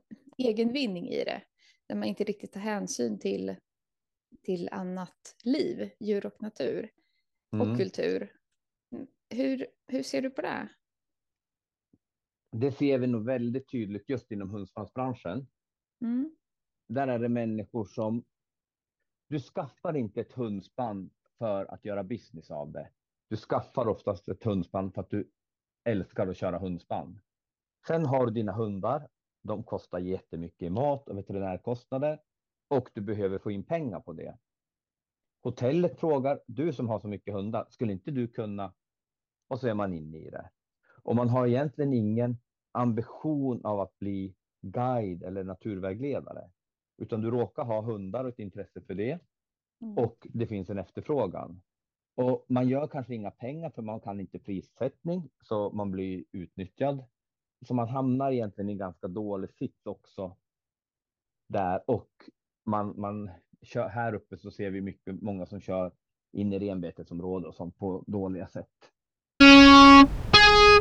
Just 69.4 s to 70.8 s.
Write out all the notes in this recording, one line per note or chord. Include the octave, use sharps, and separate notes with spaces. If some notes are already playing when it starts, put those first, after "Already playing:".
Already playing: C#4
G#4